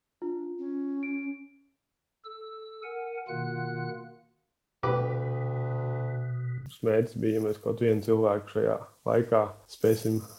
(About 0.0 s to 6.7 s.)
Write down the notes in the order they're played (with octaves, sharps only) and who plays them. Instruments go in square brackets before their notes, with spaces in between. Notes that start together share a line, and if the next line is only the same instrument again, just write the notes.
[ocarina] D4 [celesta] F4
[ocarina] C#4
[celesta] D7
[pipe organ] A4 E6
A#4 F#5 G#5
B2 D#3 A#3 F4 F#5 F#6
[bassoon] D2 [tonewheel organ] B2 [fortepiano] G4 B4 D6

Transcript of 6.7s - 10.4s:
mērķis bija, ja mēs kaut vienu cilvēku šajā laikā spēsim.